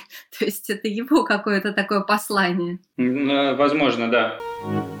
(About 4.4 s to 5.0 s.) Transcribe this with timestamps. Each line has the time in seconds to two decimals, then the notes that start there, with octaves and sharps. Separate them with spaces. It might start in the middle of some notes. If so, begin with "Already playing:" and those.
Already playing: A#4
4.61 G#2 D#3 G#3 C#4 F#4